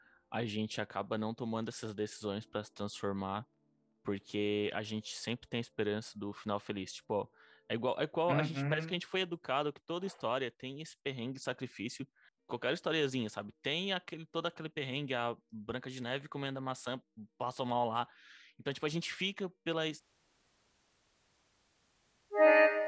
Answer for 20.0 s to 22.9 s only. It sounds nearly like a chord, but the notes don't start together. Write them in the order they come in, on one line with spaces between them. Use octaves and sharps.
G#4 D#5 D#4 D4